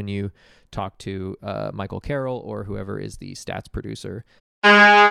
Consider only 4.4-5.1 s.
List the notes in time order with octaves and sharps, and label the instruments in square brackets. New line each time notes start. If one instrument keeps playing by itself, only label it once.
[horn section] G#3